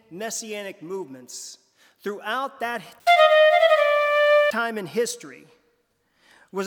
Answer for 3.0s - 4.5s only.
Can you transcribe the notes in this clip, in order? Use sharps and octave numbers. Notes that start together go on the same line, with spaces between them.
F5
D#5
D#5
F5
E5
D#5
D5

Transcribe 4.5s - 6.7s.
time in history was